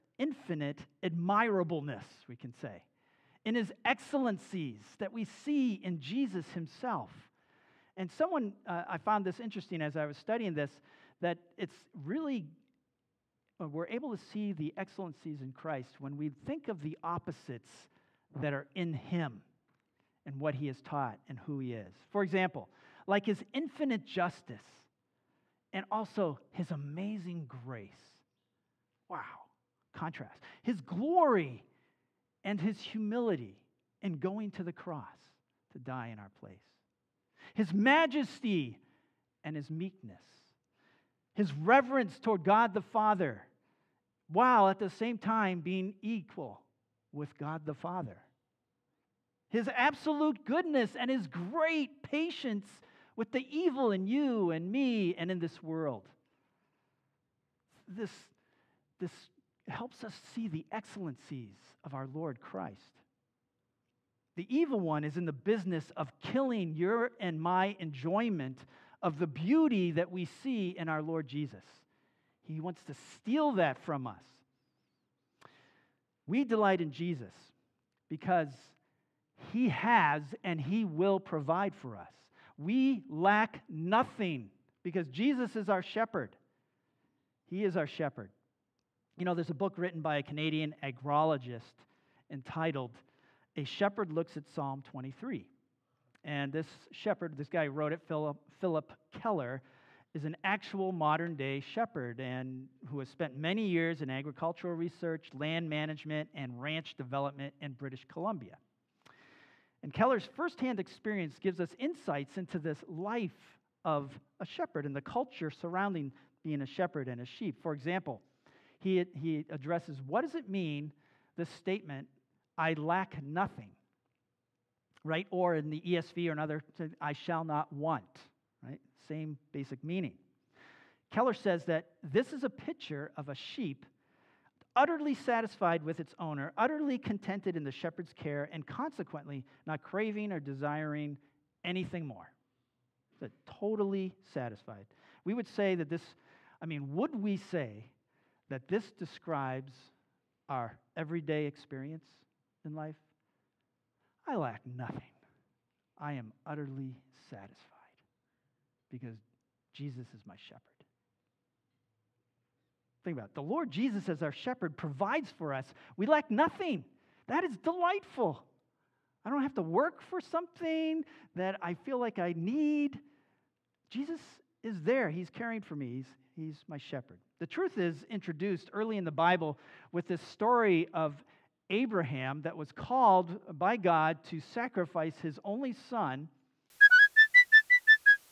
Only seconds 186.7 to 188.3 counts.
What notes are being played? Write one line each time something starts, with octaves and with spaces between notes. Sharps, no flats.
G#6
F#6
G#6
A6
B6
A6
B6
A6
G#6